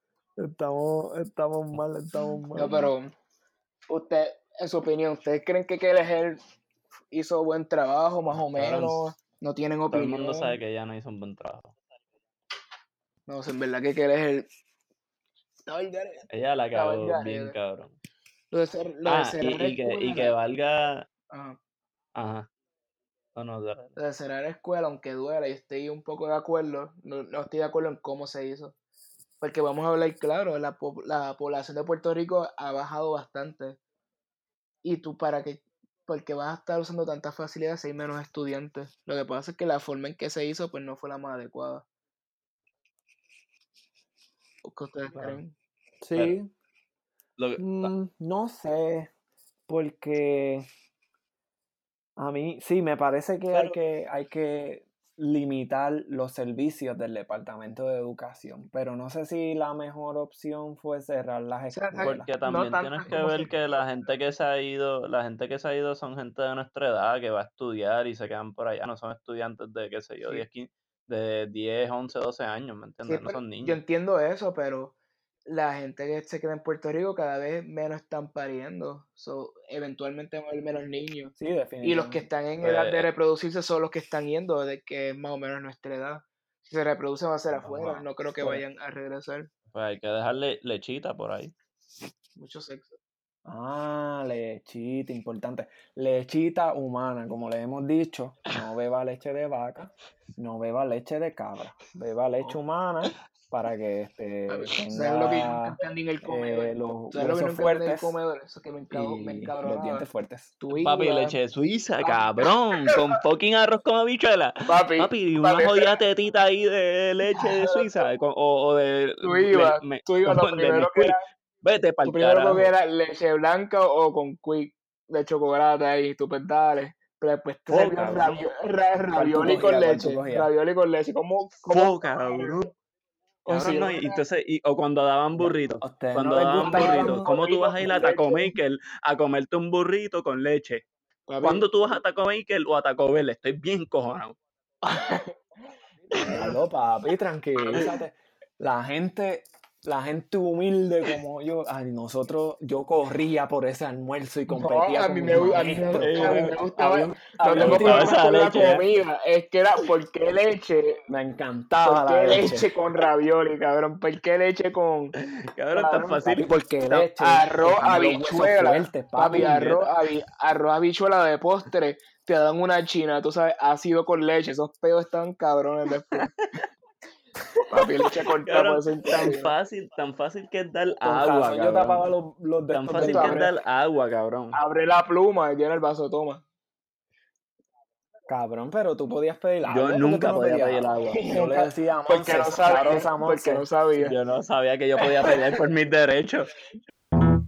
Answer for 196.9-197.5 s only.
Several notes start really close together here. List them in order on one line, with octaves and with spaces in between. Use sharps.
E2 A#2 E3